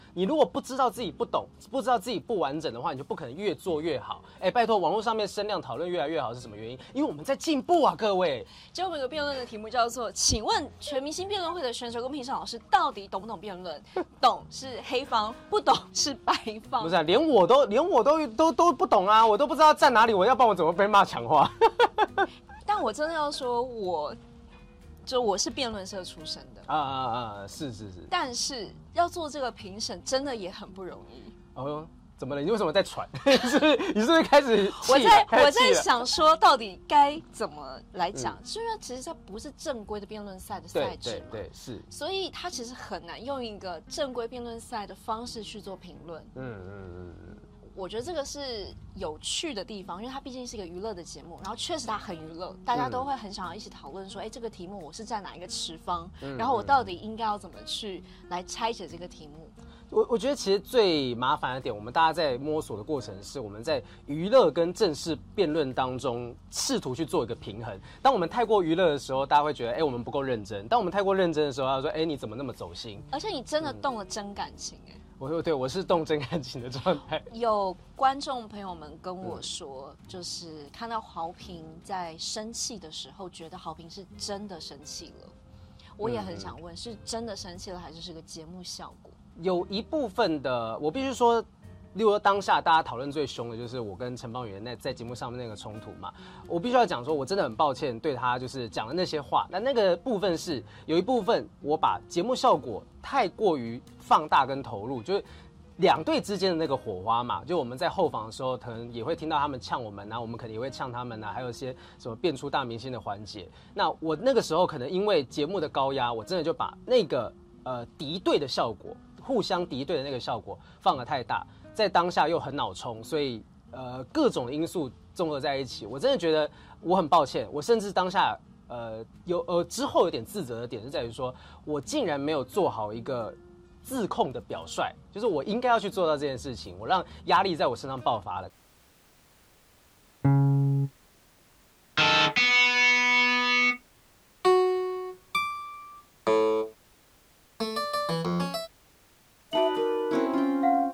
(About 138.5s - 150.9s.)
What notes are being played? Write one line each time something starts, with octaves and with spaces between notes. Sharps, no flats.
C#3
D#3 A4
B3
F#4
D6
A2
A3
D5
D5
E3
F2
C#4
E5
D#4 F#4 B4 D5 E5 A5 F#7
A#4 B4
C4 C#4 E4
C#4 F4 G5
F5 F#5